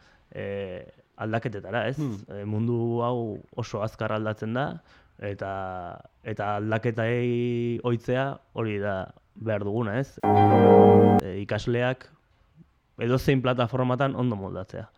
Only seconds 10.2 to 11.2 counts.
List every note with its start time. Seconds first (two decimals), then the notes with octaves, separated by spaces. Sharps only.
10.23 G#2 G5
10.37 G5
10.50 G3 A#3 C5
10.63 G#4
10.77 G#2
11.04 A#3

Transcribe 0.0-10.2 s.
e, aldaketetara, ez? Hmm. E, mundu hau oso azkar aldatzen da, eta eta aldaketei ohitzea hori da behar duguna, ez?